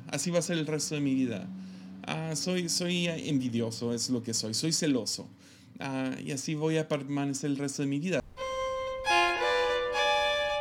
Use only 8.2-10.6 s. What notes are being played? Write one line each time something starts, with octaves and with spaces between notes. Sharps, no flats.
C5
F4 G#5
B4 D5
D5 G#5